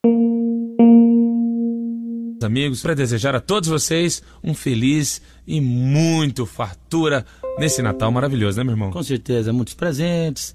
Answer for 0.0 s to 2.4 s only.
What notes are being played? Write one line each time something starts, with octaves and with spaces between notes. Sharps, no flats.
A#3
A#3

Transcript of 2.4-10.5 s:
os amigos para desejar a todos vocês um feliz e muito fartura nesse Natal maravilhoso, né, meu irmão? Com certeza, muitos presentes.